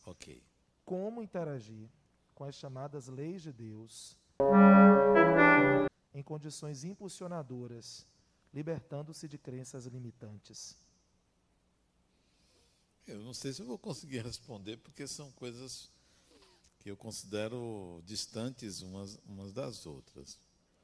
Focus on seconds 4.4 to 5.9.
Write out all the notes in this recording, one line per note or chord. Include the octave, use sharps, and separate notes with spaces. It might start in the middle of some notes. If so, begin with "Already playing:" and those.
Already playing: C#3
G3
C#3
C#3
E3 E4
G3 D4
C#3